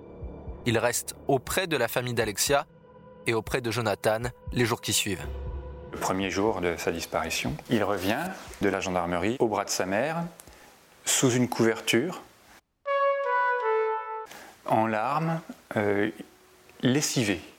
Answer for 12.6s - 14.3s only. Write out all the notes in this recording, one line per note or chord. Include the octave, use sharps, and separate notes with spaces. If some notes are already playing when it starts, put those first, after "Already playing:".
C#5
B4
A4